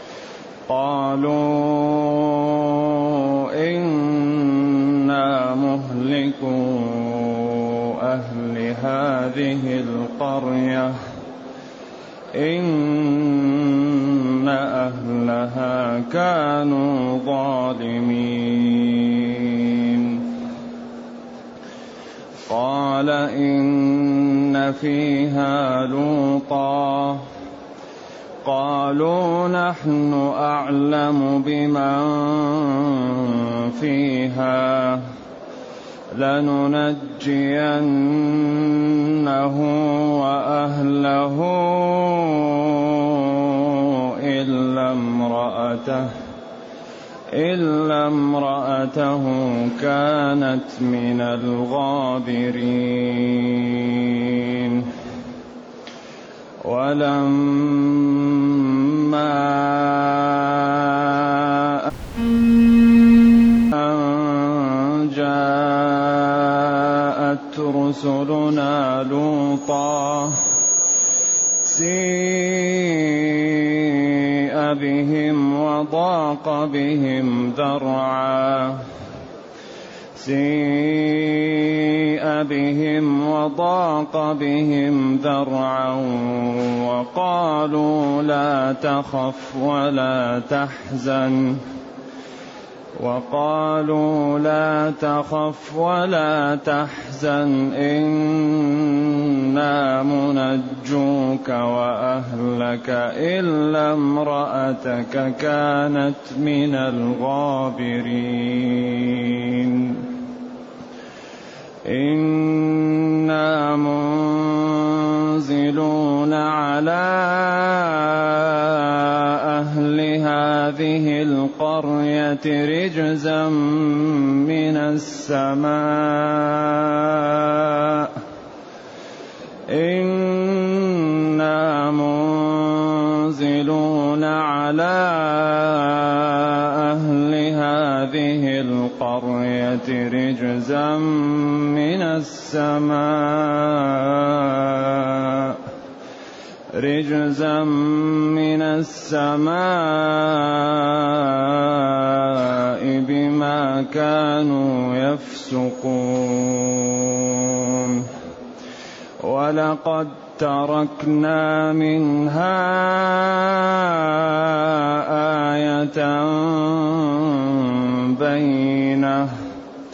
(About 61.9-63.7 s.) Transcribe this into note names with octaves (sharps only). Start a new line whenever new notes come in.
A#3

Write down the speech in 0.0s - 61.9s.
قالوا إنا مهلكون أهل هذه القرية إن أهلها كانوا ظالمين. قال إن فيها لوطا. قالوا نحن أعلم بمن فيها. لننجينه وأهله إلا امرأته إلا امرأته كانت من الغابرين. ولما